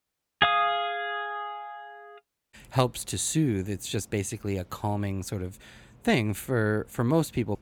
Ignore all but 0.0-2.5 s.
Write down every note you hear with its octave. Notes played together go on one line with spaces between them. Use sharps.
G#4 F5 D#6